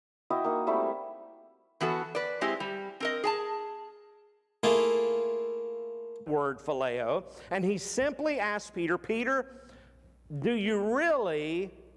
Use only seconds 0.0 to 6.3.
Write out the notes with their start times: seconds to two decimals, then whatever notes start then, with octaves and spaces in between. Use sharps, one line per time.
0.30 E4 F#4 D#5 G5
0.44 A#3 D#4
0.67 G3 A3 C4 E4
1.80 E3 B3 F#4 A4
2.15 B4 D5
2.41 G#3 C4 E4 G4
2.60 G3
3.00 C4 A#4 D#5
3.24 G#4 G#5 A5
4.63 A3 A#3 E4 F4 G#4